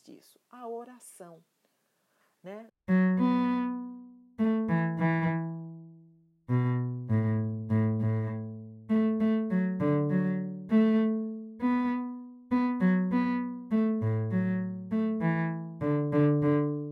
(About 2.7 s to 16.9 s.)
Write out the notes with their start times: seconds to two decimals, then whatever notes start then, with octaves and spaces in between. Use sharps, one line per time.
2.88 F#3
3.19 B3
4.39 A3
4.69 E3
4.99 E3
6.50 B2
7.10 A2
7.70 A2
8.00 A2
8.90 A3
9.20 A3
9.51 F#3
9.80 D3
10.10 F#3
10.70 A3
11.61 B3
12.51 B3
12.81 F#3
13.12 B3
13.71 A3
14.02 A2
14.31 F#3
14.91 A3
15.21 E3
15.81 D3
16.13 D3
16.42 D3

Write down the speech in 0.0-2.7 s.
disso? A oração. Né?